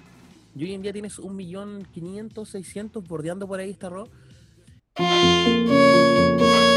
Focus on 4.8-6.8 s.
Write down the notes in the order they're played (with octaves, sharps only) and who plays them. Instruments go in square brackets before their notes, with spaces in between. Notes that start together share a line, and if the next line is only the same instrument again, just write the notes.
[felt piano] F3 [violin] F4
[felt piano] F2
A#3
[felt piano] C#3 [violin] C#5
[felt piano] F3
F2
[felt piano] A#3 [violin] C#5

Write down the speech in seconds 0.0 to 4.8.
Y hoy en día tienes un millón 500, 600 bordeando por ahí esta Raw.